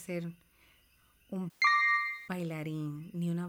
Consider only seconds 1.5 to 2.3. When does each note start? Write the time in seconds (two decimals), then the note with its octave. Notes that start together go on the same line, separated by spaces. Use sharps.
1.62 C7
1.64 D6
1.67 A#6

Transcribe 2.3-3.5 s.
bailarín ni una